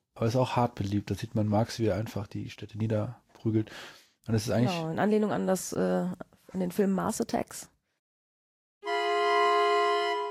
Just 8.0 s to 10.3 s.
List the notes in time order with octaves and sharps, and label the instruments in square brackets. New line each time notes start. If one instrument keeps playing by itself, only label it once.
[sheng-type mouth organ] F4 B5 C6 [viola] G#4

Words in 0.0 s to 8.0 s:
Aber ist auch hart beliebt. Da sieht man Marx, wie er einfach die Städte niederprügelt. Und das ist eigentlich, genau, in Anlehnung an das, äh, an den Film Mars Attacks.